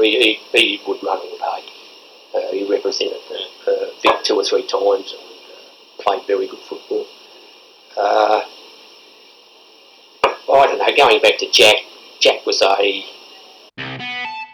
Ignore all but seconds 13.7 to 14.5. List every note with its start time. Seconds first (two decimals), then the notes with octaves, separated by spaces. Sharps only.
13.78 C2
14.00 B3
14.25 A5